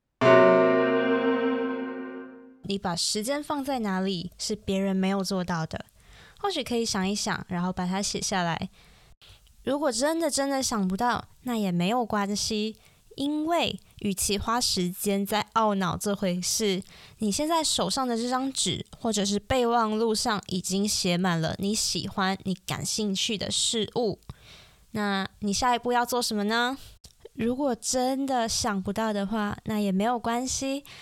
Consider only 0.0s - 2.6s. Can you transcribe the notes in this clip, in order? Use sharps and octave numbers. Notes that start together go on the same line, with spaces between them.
C3 F#3 A#3 C4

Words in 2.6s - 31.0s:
你把时间放在哪里？是别人没有做到的？或许可以想一想，然后把它写下来。如果真的真的想不到，那也没有关系，因为与其花时间在懊恼这回事，你现在手上的这张纸或者是备忘录上已经写满了你喜欢、你感兴趣的事物。那你下一步要做什么呢？如果真的想不到的话，那也没有关系。